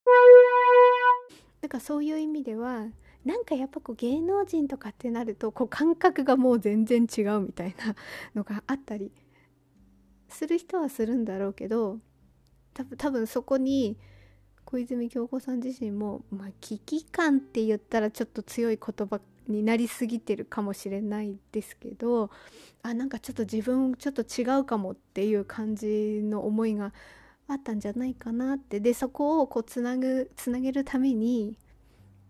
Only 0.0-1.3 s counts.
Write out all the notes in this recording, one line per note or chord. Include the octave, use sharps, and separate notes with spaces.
B4